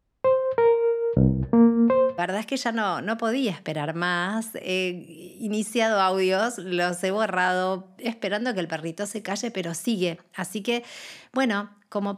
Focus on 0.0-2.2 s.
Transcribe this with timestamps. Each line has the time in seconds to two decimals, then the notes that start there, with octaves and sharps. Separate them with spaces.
0.24 C5
0.58 A#4
1.17 C2
1.53 A#3
1.90 C5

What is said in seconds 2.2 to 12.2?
verdad es que ya no, no podía esperar más. He iniciado audios, los he borrado esperando que el perrito se calle, pero sigue. Así que, bueno, como